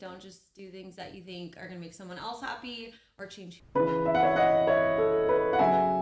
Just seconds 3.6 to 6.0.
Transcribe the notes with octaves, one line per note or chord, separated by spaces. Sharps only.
C#3 E3 B4
E5
F#5
C#5 E5
D#5 F#5
C#5 E5
A4
B4
F#5
C#3 F#3 E5 G#5